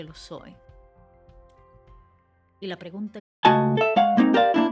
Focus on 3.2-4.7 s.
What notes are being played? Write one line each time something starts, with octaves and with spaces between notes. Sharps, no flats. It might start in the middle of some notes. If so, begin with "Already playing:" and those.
C#2 A3 F#4 D#5 G#5 A5
A4 E5
G#3 C#5 F5 F#5
G#3 A#3 C4 D#4
G4 A#4 C5 D5 F5
A#3 D4 E4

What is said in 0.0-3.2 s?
lo soy. Y la pregunta